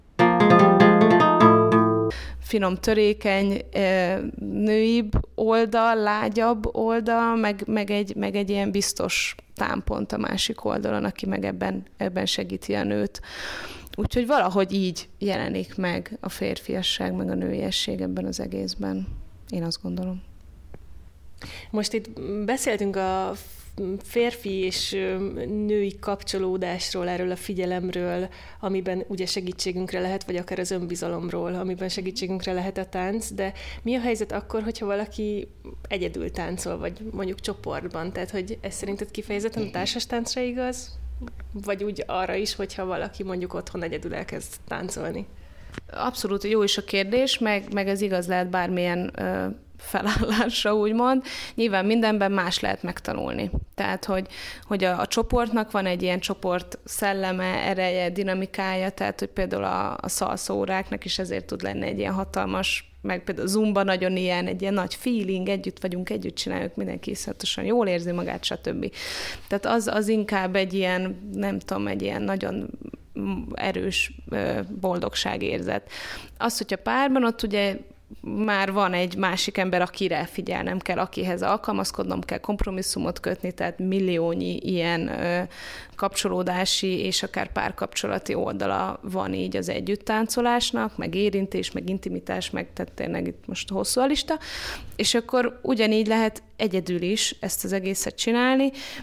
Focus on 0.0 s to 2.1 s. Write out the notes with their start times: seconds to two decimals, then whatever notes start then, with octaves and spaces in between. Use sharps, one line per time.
0.19 F3 A#3
0.40 G#3
0.50 F3
0.59 G3
0.80 F3 G#3
1.01 A3
1.10 F3
1.20 D#4
1.40 A2 E4
1.72 A2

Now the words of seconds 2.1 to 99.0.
finom, törékeny, nőibb oldal, lágyabb oldal, meg, meg, egy, meg egy ilyen biztos támpont a másik oldalon, aki meg ebben, ebben segíti a nőt. Úgyhogy valahogy így jelenik meg a férfiasság, meg a nőiesség ebben az egészben. Én azt gondolom. Most itt beszéltünk a férfi és női kapcsolódásról, erről a figyelemről, amiben ugye segítségünkre lehet, vagy akár az önbizalomról, amiben segítségünkre lehet a tánc, de mi a helyzet akkor, hogyha valaki egyedül táncol, vagy mondjuk csoportban? Tehát, hogy ez szerinted kifejezetten a társas táncra igaz? Vagy úgy arra is, hogyha valaki mondjuk otthon egyedül elkezd táncolni? Abszolút jó is a kérdés, meg, meg ez igaz lehet bármilyen ö, felállásra, úgymond. Nyilván mindenben más lehet megtanulni. Tehát, hogy, hogy a, a csoportnak van egy ilyen csoport szelleme, ereje, dinamikája, tehát, hogy például a, a szalszóráknak is ezért tud lenni egy ilyen hatalmas meg például Zumba nagyon ilyen, egy ilyen nagy feeling, együtt vagyunk, együtt cságjuk, mindenki iszonyatosan jól érzi magát, stb. Tehát az, az inkább egy ilyen, nem tudom, egy ilyen nagyon erős boldogságérzet. Az, hogyha párban, ott ugye már van egy másik ember, akire figyelnem kell, akihez alkalmazkodnom kell, kompromisszumot kötni, tehát milliónyi ilyen kapcsolódási és akár párkapcsolati oldala van így az együttáncolásnak, meg érintés, meg intimitás, meg tehát tényleg itt most hosszú a lista, és akkor ugyanígy lehet egyedül is ezt az egészet csinálni,